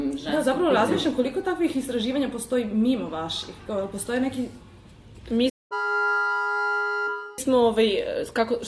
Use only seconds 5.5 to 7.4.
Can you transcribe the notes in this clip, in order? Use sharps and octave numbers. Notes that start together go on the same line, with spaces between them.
G#4 B5 F6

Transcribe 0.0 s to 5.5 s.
ženskog. Da, zapravo razmišljam koliko takvih istraživanja postoji mimo vaših. Kao, Postoje neki Mi